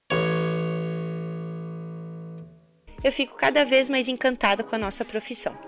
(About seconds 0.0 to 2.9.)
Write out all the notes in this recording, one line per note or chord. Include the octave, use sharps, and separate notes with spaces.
A1 C#5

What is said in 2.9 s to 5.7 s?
eu fico cada vez mais encantada com a nossa profissão.